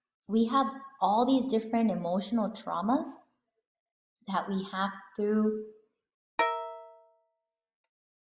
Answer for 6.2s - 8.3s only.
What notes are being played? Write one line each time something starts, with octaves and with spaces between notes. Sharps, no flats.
A#4 E5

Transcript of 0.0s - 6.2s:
we have all these different emotional traumas that we have to